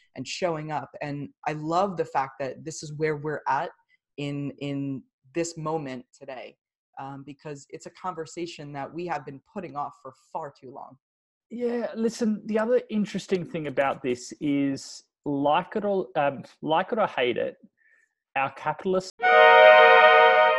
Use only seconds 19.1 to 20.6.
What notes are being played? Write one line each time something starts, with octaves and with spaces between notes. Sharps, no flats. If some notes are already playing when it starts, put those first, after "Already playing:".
A#4 C5 D#5 F#5